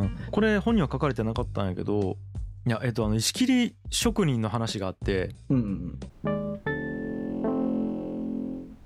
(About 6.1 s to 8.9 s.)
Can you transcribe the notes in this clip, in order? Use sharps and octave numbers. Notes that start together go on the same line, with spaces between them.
D#2 G#3 D5
F1 D2 A4 A6
A3 C4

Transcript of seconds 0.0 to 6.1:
うん、これ本には書かれてなかったんやけどいやえっとあの石切り職人の話があってうんうんうん。